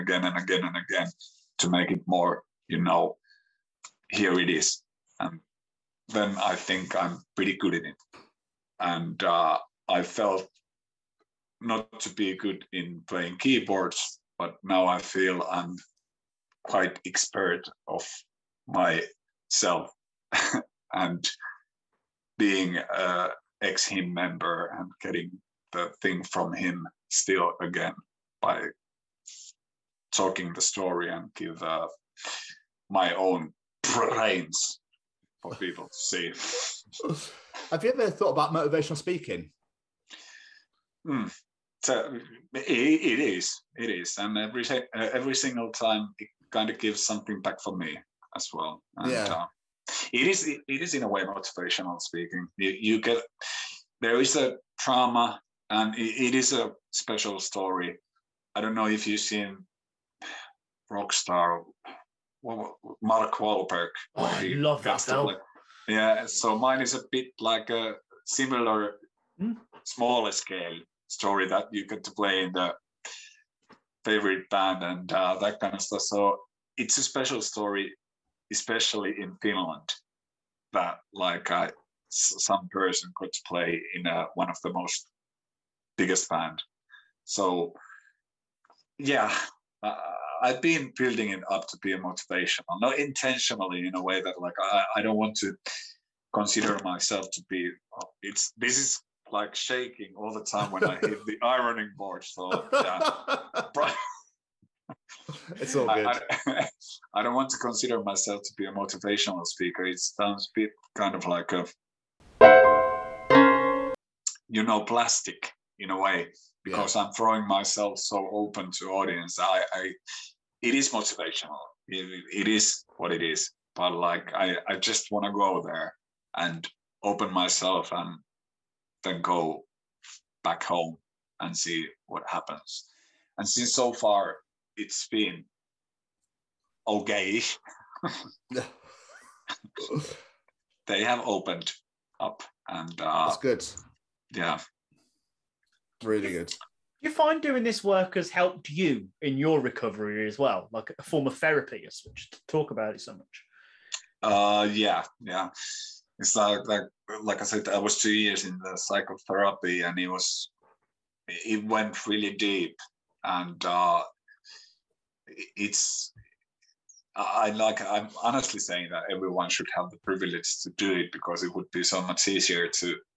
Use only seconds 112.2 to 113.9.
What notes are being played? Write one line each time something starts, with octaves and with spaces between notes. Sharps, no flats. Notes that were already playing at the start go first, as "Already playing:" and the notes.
C5 E5 F#5
C6
C#4 A#4 C5